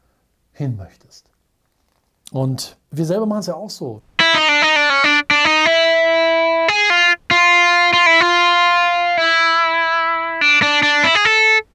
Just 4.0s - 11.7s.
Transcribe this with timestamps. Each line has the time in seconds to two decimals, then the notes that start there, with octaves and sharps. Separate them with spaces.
4.20 E4
4.35 D#4
4.49 D4
4.62 D#4
4.76 D4
4.90 C#4
5.04 D4
5.31 D4
5.45 D#4
5.66 E4
6.68 G#4
6.90 F4
7.31 F4
7.93 F4
8.06 E4
8.21 F4
9.17 E4
10.41 D4
10.62 D4
10.83 D4
11.04 E4
11.15 G#4
11.25 A4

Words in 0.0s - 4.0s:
hin möchtest. Und wir selber machen es ja auch so.